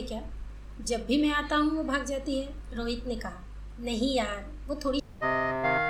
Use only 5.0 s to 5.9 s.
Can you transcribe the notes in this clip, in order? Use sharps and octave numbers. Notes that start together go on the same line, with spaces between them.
C3 D#5
D#3 F5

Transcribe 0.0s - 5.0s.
क्या? जब भी मैं आता हूँ, वो भाग जाती है। रोहित ने कहा, नहीं यार, वो थोड़ी